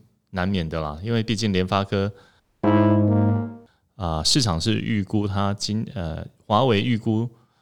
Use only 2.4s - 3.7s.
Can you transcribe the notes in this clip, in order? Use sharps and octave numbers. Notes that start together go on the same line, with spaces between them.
G#2 E4
A#3